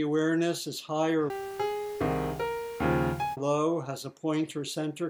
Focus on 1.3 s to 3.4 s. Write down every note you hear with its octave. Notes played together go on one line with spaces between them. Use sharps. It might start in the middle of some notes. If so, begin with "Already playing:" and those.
Already playing: G4
G#4
C2 C3 D#3
A#4
D#2 C#3 F3
G#5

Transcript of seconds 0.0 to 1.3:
awareness is high or